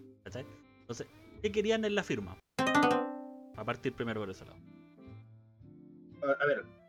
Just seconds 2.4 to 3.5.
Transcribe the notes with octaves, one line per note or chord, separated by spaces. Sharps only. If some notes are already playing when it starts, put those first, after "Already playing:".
C4
D#5
D4
B3
C4